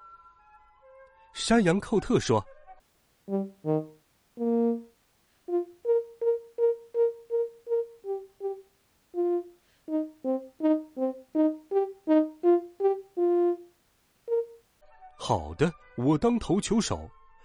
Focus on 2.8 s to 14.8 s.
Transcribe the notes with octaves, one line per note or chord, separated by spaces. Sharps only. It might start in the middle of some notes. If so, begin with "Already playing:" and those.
G3
D#3
A#3
F4
A#4
A#4
A#4
A#4
A#4
A#4
G4
G4
F4
D#4
C4
D#4
C4
D#4
G4
D#4
F4
G4
F4
A#4